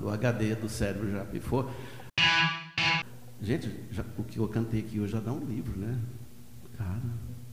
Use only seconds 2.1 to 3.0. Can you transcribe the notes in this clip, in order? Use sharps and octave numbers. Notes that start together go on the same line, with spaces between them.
E3
E3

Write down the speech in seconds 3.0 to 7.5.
Gente, já- o que eu cantei aqui hoje já dá um livro, né? Cara,